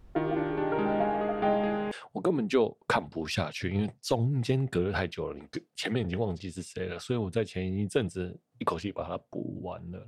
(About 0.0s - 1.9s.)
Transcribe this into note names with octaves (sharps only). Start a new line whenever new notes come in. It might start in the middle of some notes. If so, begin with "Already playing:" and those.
D#3 F4
G4
F4
D4
G#4
D4 D#4 G4
G4 A#4
G#3
D#5 G5
G#3 F5 G#5
D#5
G#4
F5
G#3 D#5 G5
G#4